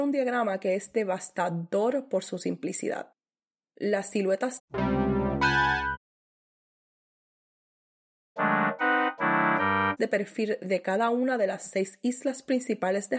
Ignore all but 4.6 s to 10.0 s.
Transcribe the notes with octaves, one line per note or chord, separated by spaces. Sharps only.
C#2 C3 G3
F#5 G#5 A5 B5 F#6 G6
D#3 F#3 G#3 A3 D4
C4 D#4 B4 F#5
D#3 F#3 A3 D4 E4
G2 G3 A#4 G5